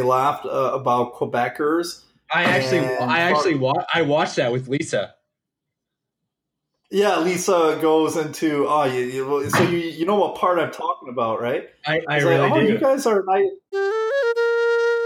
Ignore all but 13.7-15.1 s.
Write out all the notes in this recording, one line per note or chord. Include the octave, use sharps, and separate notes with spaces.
G4
A4
C#5
A#4
A#4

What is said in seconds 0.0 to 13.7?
laughed uh, about Quebecers I actually, I actually, wa- I watched that with Lisa. Yeah, Lisa goes into oh, you, you, so you you know what part I'm talking about, right? I, I really like, oh, do. You guys are nice.